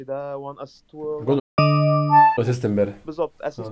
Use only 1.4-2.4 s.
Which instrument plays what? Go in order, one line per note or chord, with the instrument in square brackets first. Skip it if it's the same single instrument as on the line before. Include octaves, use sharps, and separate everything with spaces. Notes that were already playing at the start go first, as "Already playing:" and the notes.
[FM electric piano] D3 D#5 D6
[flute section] A5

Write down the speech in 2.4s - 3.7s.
و assist امبارح. بالظبط assist